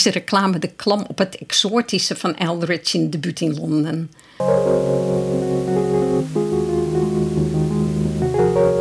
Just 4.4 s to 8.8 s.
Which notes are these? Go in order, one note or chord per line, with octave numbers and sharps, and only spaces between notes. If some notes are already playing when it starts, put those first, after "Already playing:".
Already playing: C#3 F#3 C5 D#5 G#5 C6
C#2 A#4 C#5
G#4
C4 F#4 A#4
C#3
F#3 F#4
C#2 F#4
C4
F#4
C#3
F#3 F#4
G#4
C#2 F#4
G#4
C4 F#4
D#3
G#3 F4 G#4
D#2 F#4
D#2 F4
D#3
F#4
G#3
D#2
D#2
D#3
G#3
D#2
D#2
C3 F#4
G#4
F3 F#4 A#4
C#2 A#4 C#5